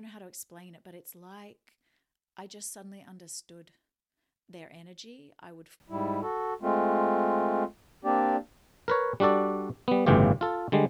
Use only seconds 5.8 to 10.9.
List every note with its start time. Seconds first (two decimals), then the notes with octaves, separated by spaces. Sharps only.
5.90 G#2 G3 E4
6.22 F#4 A4
6.62 G#3 A3 C4 F4
8.05 A#3 C4 D4 G4 D5
8.88 A#4 B4 C#5
9.20 G3 D4 F#4 A4 D5
9.88 G3 B3
10.06 G1 A2 C#3 E3 F4 G4
10.41 F4 A4
10.72 D3 G3 G#3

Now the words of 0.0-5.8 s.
know how to explain it, but it's like I just suddenly understood their energy. I would